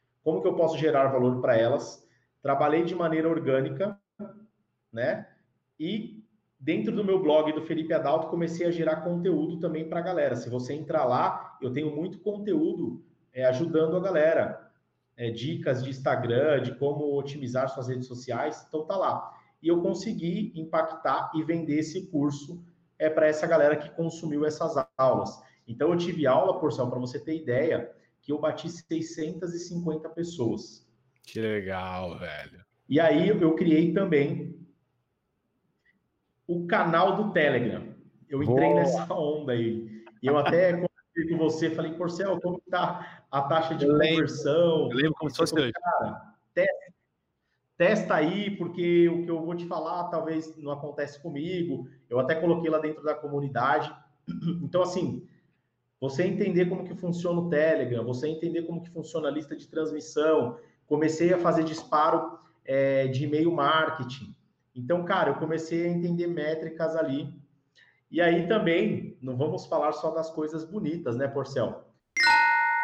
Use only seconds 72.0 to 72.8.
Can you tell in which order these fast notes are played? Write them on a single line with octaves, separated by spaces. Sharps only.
C7 A#6 F#6 A#5 A5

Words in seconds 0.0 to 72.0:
como que eu posso gerar valor para elas, trabalhei de maneira orgânica, né? E dentro do meu blog do Felipe Adalto, comecei a gerar conteúdo também para a galera. Se você entrar lá, eu tenho muito conteúdo é, ajudando a galera. É, dicas de Instagram, de como otimizar suas redes sociais, então tá lá. E eu consegui impactar e vender esse curso é, para essa galera que consumiu essas aulas. Então eu tive aula, porção, para você ter ideia, que eu bati 650 pessoas. Que legal, velho. E aí eu criei também o canal do Telegram. Eu entrei Boa. nessa onda aí. E eu até conversei com você, falei, Porcel, como está a taxa de eu conversão? Eu lembro como se fosse hoje. Cara, testa, testa aí, porque o que eu vou te falar talvez não acontece comigo. Eu até coloquei lá dentro da comunidade. Então, assim, você entender como que funciona o Telegram, você entender como que funciona a lista de transmissão. Comecei a fazer disparo é, de e-mail marketing. Então, cara, eu comecei a entender métricas ali. E aí também, não vamos falar só das coisas bonitas, né, Porcel?